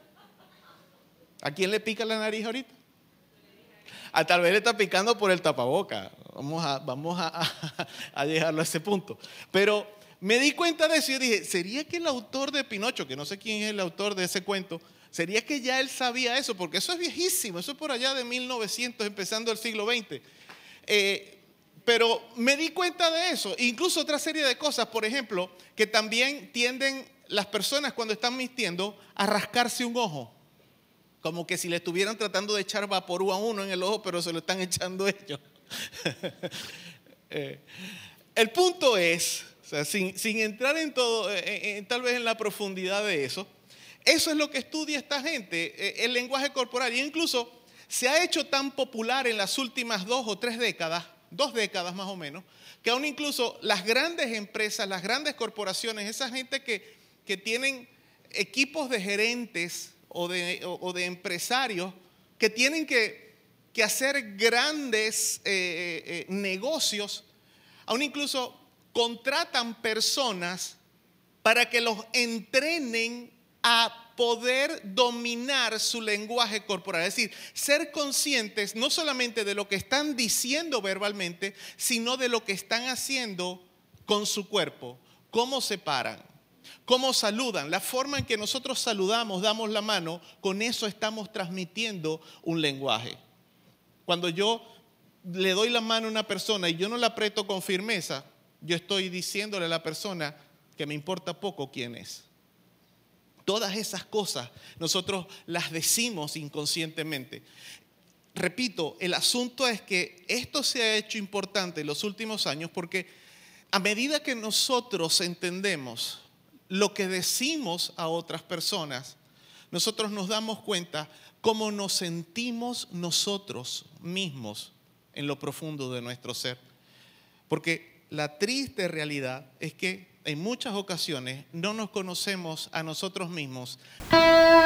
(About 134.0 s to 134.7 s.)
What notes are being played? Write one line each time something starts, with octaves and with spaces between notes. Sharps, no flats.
E4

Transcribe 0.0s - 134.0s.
¿A quién le pica la nariz ahorita? A tal vez le está picando por el tapaboca. Vamos a, vamos a, a, a ese punto. Pero me di cuenta de eso y dije, ¿sería que el autor de Pinocho, que no sé quién es el autor de ese cuento, sería que ya él sabía eso? Porque eso es viejísimo, eso es por allá de 1900, empezando el siglo XX. Eh, pero me di cuenta de eso, incluso otra serie de cosas, por ejemplo, que también tienden las personas cuando están mintiendo a rascarse un ojo. Como que si le estuvieran tratando de echar vaporú a uno en el ojo, pero se lo están echando ellos. eh, el punto es, o sea, sin, entrar en todo, eh, en, tal vez en la profundidad de eso, eso es lo que estudia esta gente, eh, el lenguaje corporal. Y incluso se ha hecho tan popular en las últimas dos o tres décadas, dos décadas más o menos, que aún incluso las grandes empresas, las grandes corporaciones, esa gente que, que tienen equipos de gerentes o de, o, de empresarios que tienen que, que hacer grandes eh, eh, negocios, aún incluso contratan personas para que los entrenen a poder dominar su lenguaje corporal, es decir, ser conscientes no solamente de lo que están diciendo verbalmente, sino de lo que están haciendo con su cuerpo, cómo se paran, cómo saludan, la forma en que nosotros saludamos, damos la mano, con eso estamos transmitiendo un lenguaje. Cuando yo le doy la mano a una persona y yo no la aprieto con firmeza, yo estoy diciéndole a la persona que me importa poco quién es. Todas esas cosas nosotros las decimos inconscientemente. Repito, el asunto es que esto se ha hecho importante en los últimos años porque a medida que nosotros entendemos lo que decimos a otras personas, nosotros nos damos cuenta cómo nos sentimos nosotros mismos en lo profundo de nuestro ser. Porque la triste realidad es que en muchas ocasiones no nos conocemos a nosotros mismos